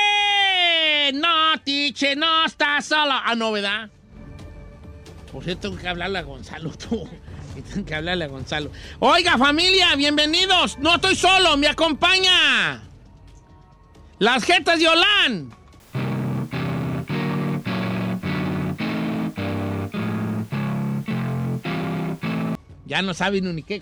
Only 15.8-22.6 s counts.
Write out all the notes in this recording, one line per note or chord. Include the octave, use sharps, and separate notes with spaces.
C3 D#3 G3 A#3
E2 C3 E3 G3
D3 F#3 A#3
A#2 F#3 A#3 C#4 E4
F#2 D3 F#3 B3 D#4
E3 A3 C4 D#4
G2 E3 G3 A#3 D4
A2 F3 G#3
C#3 F3 G#3
C3 F3 A3
E3 G3 C4 F4
E3 A3 C4